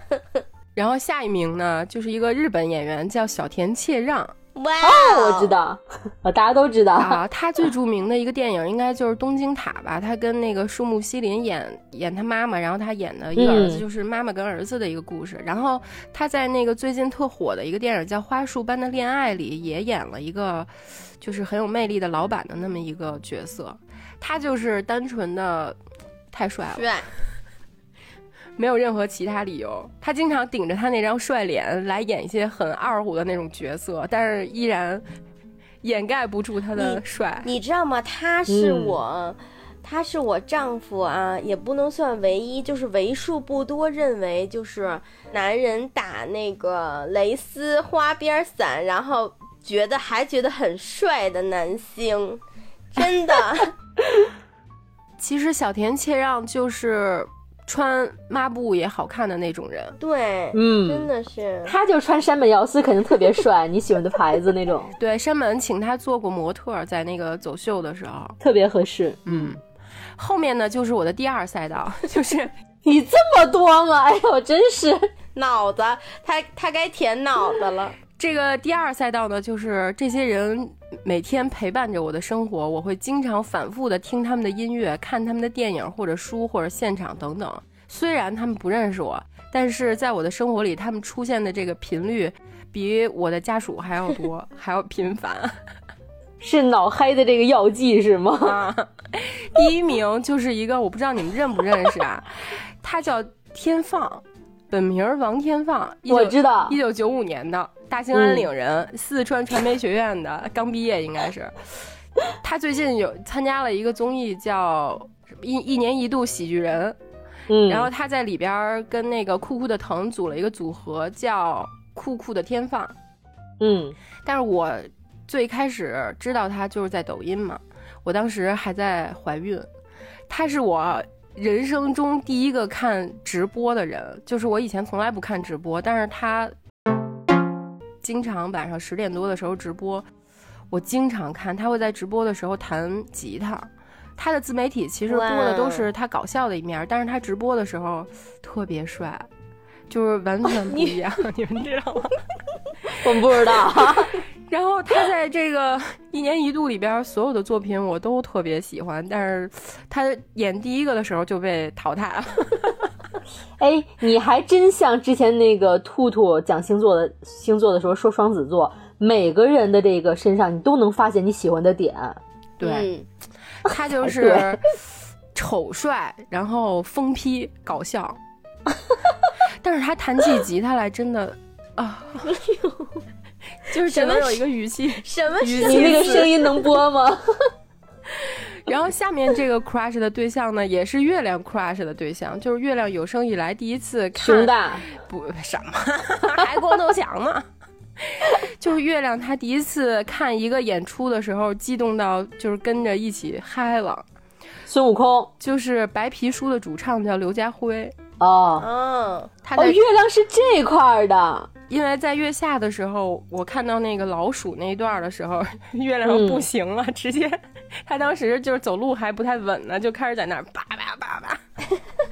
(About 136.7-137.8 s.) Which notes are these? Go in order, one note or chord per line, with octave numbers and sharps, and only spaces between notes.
C3 A3
F3 C#4 F4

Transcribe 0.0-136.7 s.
然后下一名呢，就是一个日本演员叫小田切让哇、哦，我知道，啊， 大家都知道。啊，他最著名的一个电影应该就是《东京塔》吧？他跟那个树木希林演演他妈妈，然后他演的一个儿子，嗯就是妈妈跟儿子的一个故事。然后他在那个最近特火的一个电影叫《花束般的恋爱》里，也演了一个就是很有魅力的老板的那么一个角色。他就是单纯的太帅了，帅，没有任何其他理由。他经常顶着他那张帅脸来演一些很二胡的那种角色，但是依然掩盖不住他的帅。你知道吗？他是嗯我，他是我丈夫啊，也不能算唯一，就是为数不多认为就是男人打那个蕾丝花边伞，然后觉得还觉得很帅的男星。真的。其实小田切让就是穿抹布也好看的那种人，对，嗯真的是。他就穿山本耀司肯定特别帅，你喜欢的牌子那种， 对，山本请他做过模特，在那个走秀的时候，特别合适。嗯。后面呢，就是我的第二赛道， 就是你这么多吗？哎呦，真是脑子，他他该填脑子了。这个第二赛道呢，就是这些人每天陪伴着我的生活，我会经常反复的听他们的音乐，看他们的电影或者书或者现场等等。虽然他们不认识我，但是在我的生活里，他们出现的这个频率比我的家属还要多， 还要频繁。是脑嗨的这个药剂是吗？啊，第一名就是一个我不知道你们认不认识啊，他叫天放，本名王天放，我知道一九九五年的大兴安岭人，四川传媒学院的，刚毕业应该是。他最近有参加了一个综艺叫一一年一度喜剧人，嗯，然后他在里边跟那个酷酷的腾组了一个组合，叫酷酷的天放。嗯，但是我最开始知道他就是在抖音嘛，我当时还在怀孕，他是我人生中第一个看直播的人，就是我以前从来不看直播，但是他